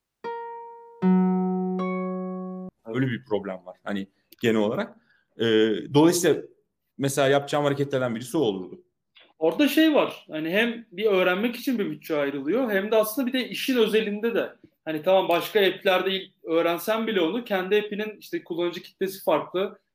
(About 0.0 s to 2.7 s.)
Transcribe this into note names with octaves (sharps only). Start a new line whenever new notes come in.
A#4
F#3
C#5